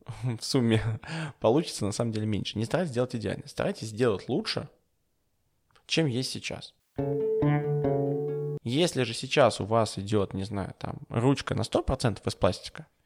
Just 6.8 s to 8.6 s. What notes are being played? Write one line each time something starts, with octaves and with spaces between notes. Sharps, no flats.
C#3 A4
A3
D3 E4
D3
C#3 F#4
A3
C#4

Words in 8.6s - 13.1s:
Если же сейчас у вас идет, не знаю, там ручка на 100% из пластика,